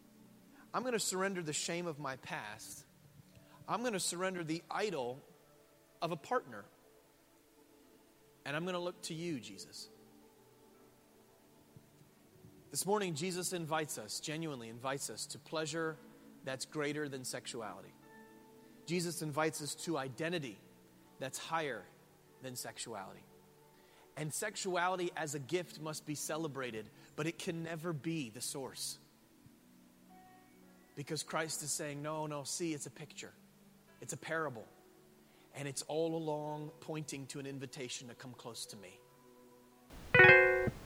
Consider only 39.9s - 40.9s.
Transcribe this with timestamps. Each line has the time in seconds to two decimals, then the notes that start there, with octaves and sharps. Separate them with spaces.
40.14 B4
40.19 F#4
40.24 G#5
40.29 C5